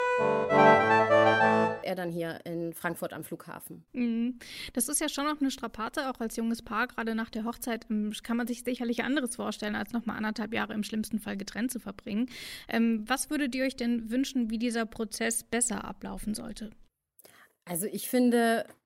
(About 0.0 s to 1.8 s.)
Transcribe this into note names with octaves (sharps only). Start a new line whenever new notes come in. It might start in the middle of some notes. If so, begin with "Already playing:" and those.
Already playing: B4
G2 D3 A3
G2 D3 A3 E5
G5
E5
A2 A3 G5
A5
E5
A2 A3 D5
G5
A2 E3 A3 A5